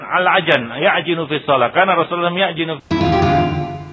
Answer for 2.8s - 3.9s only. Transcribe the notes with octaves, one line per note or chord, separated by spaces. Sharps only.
E2 E4
F4
E2
G4
D3 F4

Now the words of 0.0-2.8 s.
al-ajan, ya'jinu fi shalah. Karena Rasulullah ya'jinu